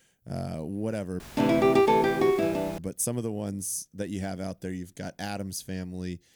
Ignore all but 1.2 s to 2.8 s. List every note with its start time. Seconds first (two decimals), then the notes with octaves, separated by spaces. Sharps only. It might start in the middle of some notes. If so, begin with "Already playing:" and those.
1.37 D2 C3 E3 D4
1.49 E4
1.62 G4
1.75 G4
1.87 D2 C3 E3 A4
2.04 G4
2.21 F#4
2.38 G2 E3 E4
2.55 D4